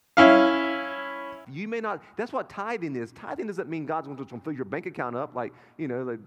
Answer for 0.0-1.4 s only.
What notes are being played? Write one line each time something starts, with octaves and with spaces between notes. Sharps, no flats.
C#4 E4 F5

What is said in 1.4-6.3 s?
You may not, that's what tithing is. Tithing doesn't mean God's going to fill your bank account up like, you know, like,